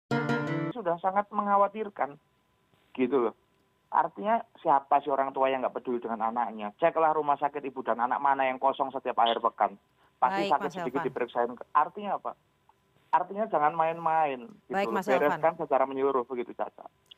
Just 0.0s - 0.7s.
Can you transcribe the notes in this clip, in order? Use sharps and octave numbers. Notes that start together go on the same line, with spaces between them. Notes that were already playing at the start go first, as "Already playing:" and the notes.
D3 A#3
D3 A#3
E3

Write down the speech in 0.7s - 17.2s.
sudah sangat mengkhawatirkan gitu loh artinya siapa sih orang tua yang nggak peduli dengan anaknya? Ceklah rumah sakit ibu dan anak mana yang kosong setiap akhir pekan. Pasti Baik, sakit sedikit diperiksain. Artinya apa? Artinya jangan main-main gitu Baik, Mas bereskan secara menyeluruh begitu Caca.